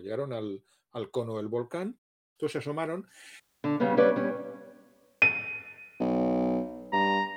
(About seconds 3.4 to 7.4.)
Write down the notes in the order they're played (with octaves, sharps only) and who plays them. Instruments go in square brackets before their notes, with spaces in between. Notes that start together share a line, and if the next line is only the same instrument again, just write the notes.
[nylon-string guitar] D3
C#3 G3 B3 C#4
G3 C#4 B4 D5
G3 C#4
[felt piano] D#7
[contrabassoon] B1
[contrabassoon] G2 [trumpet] A#5